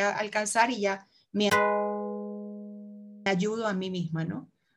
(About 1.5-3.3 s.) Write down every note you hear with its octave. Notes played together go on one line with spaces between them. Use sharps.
G#3 B4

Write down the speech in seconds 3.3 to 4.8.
ayudo a mí misma, ¿no?